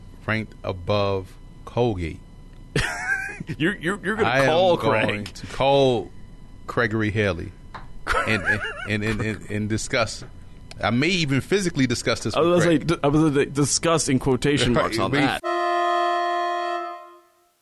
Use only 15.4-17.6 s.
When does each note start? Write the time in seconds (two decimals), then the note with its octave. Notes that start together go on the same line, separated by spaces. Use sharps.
15.44 F4 D#5 E5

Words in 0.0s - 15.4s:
ranked above Colgate, You're you're, you're going I to call Craig. to call Gregory Haley and and, and, and and discuss. I may even physically discuss this. I with was Craig. going to say, I was discuss in quotation marks on May that.